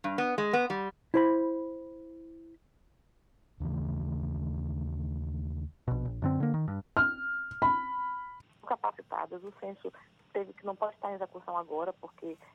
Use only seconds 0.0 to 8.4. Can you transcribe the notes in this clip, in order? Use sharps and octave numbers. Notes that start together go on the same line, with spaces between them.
G2
B3
G#3
B3
G3
E4 C5 B5
D#2 C#3 E3 A3
A#1 B2
A#1
F#2 D3 C4
D3 A#3
D#3
G2
F6
B5